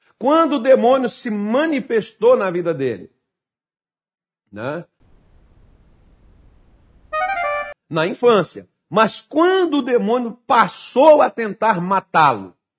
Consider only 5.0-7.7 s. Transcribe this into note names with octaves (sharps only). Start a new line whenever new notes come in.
D#5
F#5
G5
F5
D5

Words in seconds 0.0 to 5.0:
Quando o demônio se manifestou na vida dele? Né?